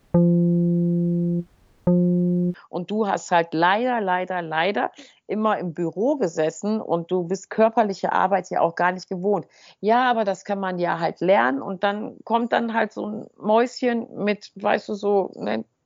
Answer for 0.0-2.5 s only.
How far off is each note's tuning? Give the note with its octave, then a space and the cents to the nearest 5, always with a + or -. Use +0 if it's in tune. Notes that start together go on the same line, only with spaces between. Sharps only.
F3 -20
F3 +25